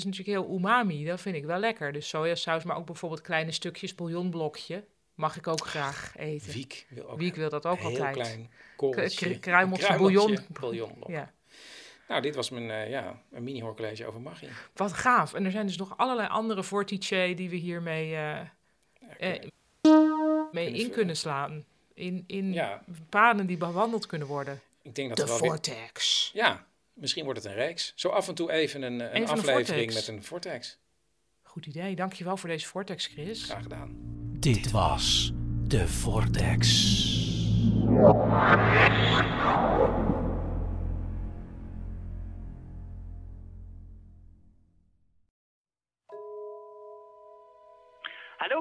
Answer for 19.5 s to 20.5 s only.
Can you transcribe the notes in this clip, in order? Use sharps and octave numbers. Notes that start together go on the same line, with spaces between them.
D#4